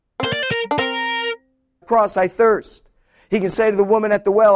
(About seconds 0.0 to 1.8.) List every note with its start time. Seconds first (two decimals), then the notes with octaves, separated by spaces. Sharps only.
0.20 C4
0.24 A#3 C5
0.33 D5
0.43 C5
0.51 A#4
0.71 D4
0.79 C4 A#4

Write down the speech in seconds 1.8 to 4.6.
cross, I thirst. He can say to the woman at the well,